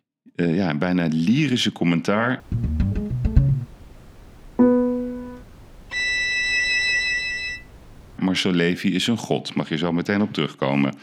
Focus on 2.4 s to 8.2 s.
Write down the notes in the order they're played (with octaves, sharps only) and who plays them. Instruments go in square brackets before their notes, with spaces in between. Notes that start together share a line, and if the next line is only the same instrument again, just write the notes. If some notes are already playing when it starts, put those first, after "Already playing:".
[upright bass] A#2
D#2
G2
G#3
B2
A3
C#3
A#2
[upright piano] B3
[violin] B6 E7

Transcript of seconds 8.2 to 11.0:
Marcel Levy is een god. Mag je zo meteen op terugkomen.